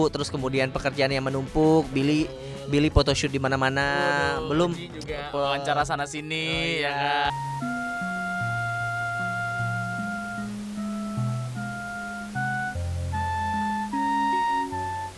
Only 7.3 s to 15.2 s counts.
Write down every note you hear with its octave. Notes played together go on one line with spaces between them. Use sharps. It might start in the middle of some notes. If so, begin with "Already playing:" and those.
Already playing: C#3 A#5
B3 F5
F#3
A#2
A#2
F#3
A#2
G#3
G#3
G#3 E5
B2
G#3 F5
G#3
C3 F#5
F2
G#3 A5
G#3
C#4 A#5
F#4
F#2 A5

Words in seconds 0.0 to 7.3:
terus kemudian pekerjaan yang menumpuk. Billy Billy photoshoot di mana-mana. Belum juga wawancara sana sini Oh, ya iya.